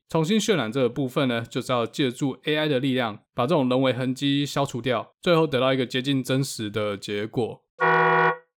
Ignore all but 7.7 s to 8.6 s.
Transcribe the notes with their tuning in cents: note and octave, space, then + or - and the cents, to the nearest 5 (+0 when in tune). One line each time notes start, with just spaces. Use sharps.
E3 +0 F#4 +0 A#4 +45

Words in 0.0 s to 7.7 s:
重新渲染这个部分呢，就是要借助 AI 的力量，把这种人为痕迹消除掉，最后得到一个接近真实的结果。